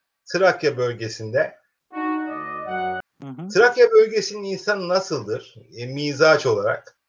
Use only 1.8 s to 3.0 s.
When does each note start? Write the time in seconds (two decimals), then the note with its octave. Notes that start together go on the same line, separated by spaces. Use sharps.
1.92 D4 D#4 F#4
2.27 D2 D5 D#5
2.67 F#2 F#5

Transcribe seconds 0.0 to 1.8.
Trakya bölgesinde.